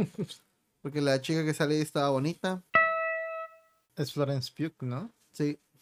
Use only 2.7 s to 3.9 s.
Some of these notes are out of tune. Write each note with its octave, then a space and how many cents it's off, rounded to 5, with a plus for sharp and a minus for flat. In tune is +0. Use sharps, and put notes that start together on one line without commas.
E5 -20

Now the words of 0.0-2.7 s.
Porque la chica que sale estaba bonita.